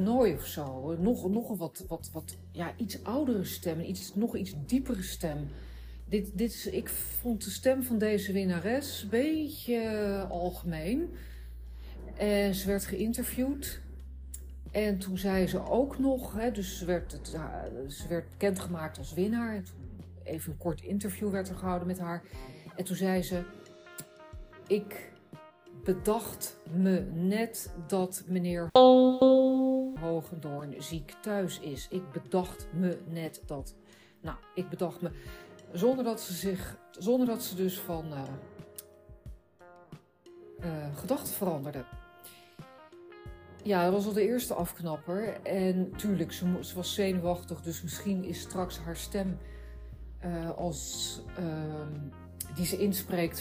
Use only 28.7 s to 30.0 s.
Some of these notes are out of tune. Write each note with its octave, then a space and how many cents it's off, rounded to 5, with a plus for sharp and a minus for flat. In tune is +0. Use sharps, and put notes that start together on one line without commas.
C4 -40
C4 +5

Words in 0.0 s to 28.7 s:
Nooi of zo. Nog, nog een wat, wat, wat ja, iets oudere stem, iets, nog iets diepere stem. Dit, dit is, ik vond de stem van deze winnares een beetje algemeen. En ze werd geïnterviewd. En toen zei ze ook nog, hè, dus ze werd, het, ze werd bekendgemaakt als winnaar. En toen even een kort interview werd er gehouden met haar. En toen zei ze, ik bedacht me net dat meneer